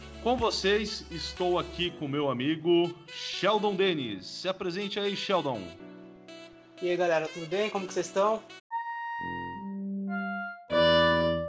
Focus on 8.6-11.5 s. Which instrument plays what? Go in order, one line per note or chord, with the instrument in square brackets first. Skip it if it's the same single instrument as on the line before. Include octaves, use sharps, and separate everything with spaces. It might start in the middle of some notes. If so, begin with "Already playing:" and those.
[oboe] A#5
[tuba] F1
G3
[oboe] F5
[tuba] E2 [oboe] B4 [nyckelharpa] D5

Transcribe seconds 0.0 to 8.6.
com vocês, estou aqui com meu amigo Sheldon Denis. Se apresente aí, Sheldon. E aí, galera, tudo bem? Como que vocês estão?